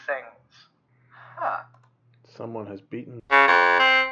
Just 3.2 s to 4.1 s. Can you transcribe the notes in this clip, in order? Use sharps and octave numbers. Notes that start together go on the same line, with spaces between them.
C#3
F2
C4